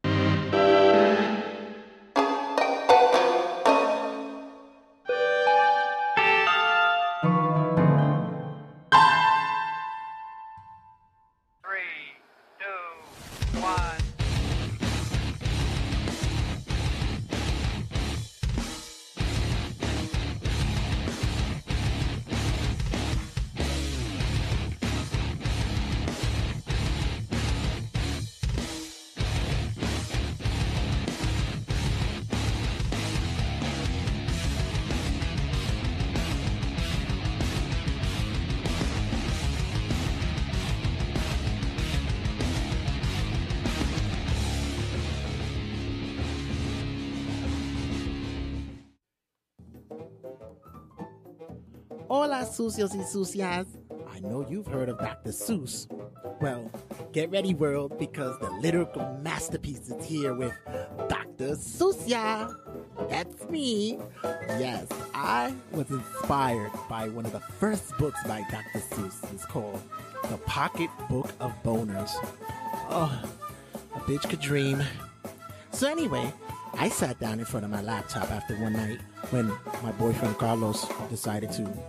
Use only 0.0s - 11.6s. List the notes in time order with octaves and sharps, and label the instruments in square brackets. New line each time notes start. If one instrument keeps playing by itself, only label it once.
[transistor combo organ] G2 D#3 C4
[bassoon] G2 [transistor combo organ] E4 G4
[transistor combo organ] G#3 A3
[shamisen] C#4 G#4 A5
D#5 G5
B4 F#5 A5
F3 F#3 A#3
A3 C#4 D#5
[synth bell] B4 [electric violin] D5 G5
[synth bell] G#5
[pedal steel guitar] G4 A4 [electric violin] A5
[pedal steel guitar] F5 [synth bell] D#6
[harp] D#3 F3 B4 B5 C#6
D#3 E4
B2 D3 F3 A3 C4 G#4
C5 G5
[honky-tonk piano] A5 B5 C6 G6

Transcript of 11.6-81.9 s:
Three, two, one. Hola, sucios y sucias. I know you've heard of Dr. Seuss. Well, get ready, world, because the lyrical masterpiece is here with Dr. Sucia. That's me. Yes, I was inspired by one of the first books by Dr. Seuss. It's called The Pocket Book of Boners. Oh, a bitch could dream. So, anyway, I sat down in front of my laptop after one night when my boyfriend Carlos decided to